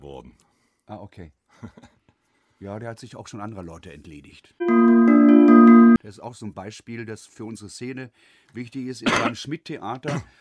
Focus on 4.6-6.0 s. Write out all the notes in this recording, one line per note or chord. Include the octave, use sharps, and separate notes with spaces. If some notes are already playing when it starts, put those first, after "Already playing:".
Already playing: F4
A#3
A#3
D4
F4
A#3
A#3